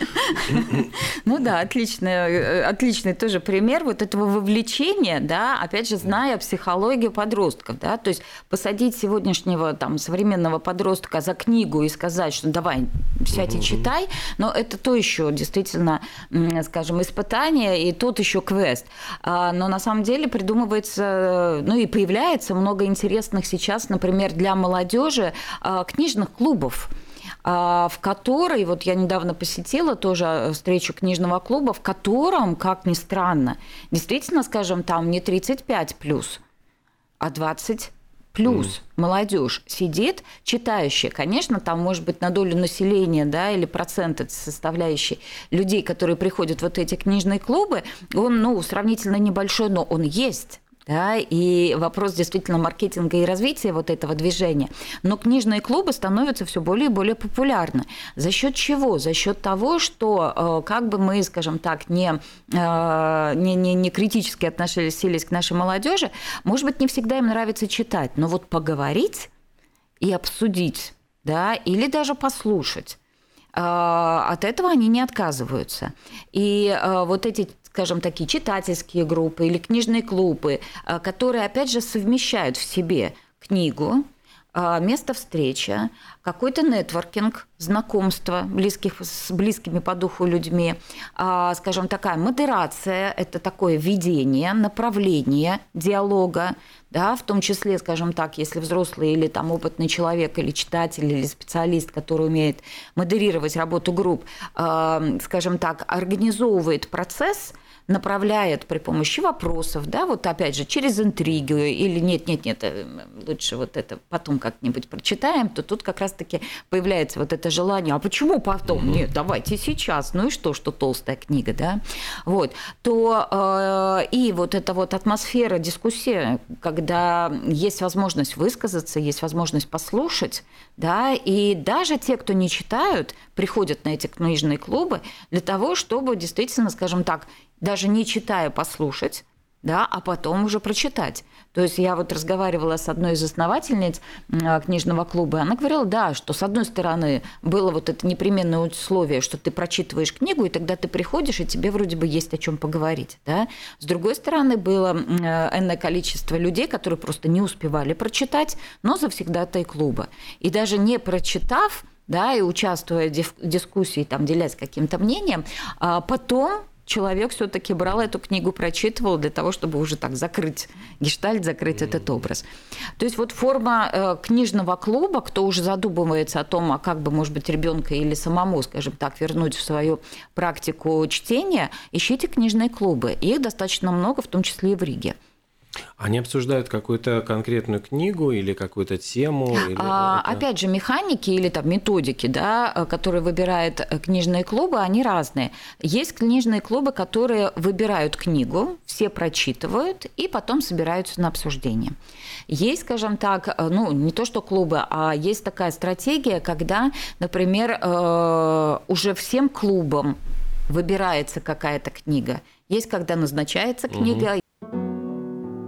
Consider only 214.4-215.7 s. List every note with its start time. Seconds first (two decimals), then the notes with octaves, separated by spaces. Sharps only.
214.62 A3
214.72 F#2 F#3 B3
215.08 D3
215.43 A2